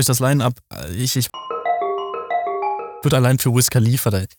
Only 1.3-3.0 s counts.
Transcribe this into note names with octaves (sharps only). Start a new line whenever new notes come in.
C6
A#4
F5
G4
C6
A#4
F5
G4
G#5
A#4